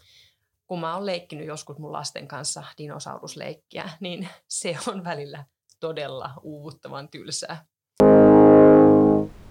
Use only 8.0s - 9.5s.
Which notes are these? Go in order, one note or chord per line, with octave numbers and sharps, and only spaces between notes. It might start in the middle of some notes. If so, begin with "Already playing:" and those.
Already playing: G#2 D#3 G#3 C4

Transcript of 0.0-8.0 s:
kun mä oon leikkinyt joskus mun lasten kanssa dinosaurusleikkiä, niin se on välillä todella uuvuttavan tylsää.